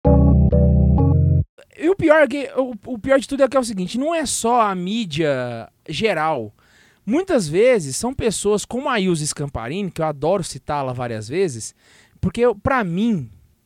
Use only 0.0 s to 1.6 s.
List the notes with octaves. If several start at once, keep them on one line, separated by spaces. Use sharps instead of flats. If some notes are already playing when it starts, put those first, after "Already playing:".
D2 C3 E3 G3 C#4
D2 C3 E3 G3
F2 C3 D#3 C#4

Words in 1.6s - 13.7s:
e o pior, é que, o, o pior de tudo é que é o seguinte: não é só a mídia geral. Muitas vezes são pessoas como a Ilse Scamparini, que eu adoro citá-la várias vezes, porque pra mim,